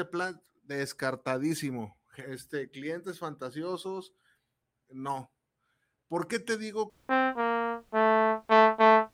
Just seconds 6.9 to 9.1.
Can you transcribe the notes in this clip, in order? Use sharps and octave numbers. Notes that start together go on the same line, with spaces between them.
C4
A#3
A3
A3
A3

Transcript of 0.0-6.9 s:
plan descartadísimo. Este, clientes fantasiosos, no. ¿Por qué te digo